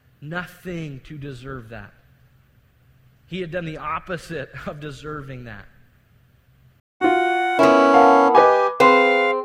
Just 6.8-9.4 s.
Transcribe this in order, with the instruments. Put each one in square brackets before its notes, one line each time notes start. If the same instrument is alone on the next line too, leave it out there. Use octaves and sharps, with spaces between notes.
[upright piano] F4 F#4 [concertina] F#5
[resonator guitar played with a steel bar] B3 E4 [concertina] C#4 [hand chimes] A#4
[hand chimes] A#4 F#5 A5 [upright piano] F5
[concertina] G4 [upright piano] B4 D#5 G#5 [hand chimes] D6
[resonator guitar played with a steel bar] C4 [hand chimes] G#4 [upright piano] B4 [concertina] F5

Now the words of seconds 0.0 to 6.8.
nothing to deserve that. He had done the opposite of deserving that.